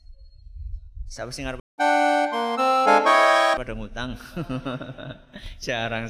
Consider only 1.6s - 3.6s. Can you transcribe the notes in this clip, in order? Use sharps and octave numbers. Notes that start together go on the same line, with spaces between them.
D4 F#5 G5
A#3 C6
C4 E6
G#3 D4 A4 F5 G#5
E4 C#5 D#5 G5 C#6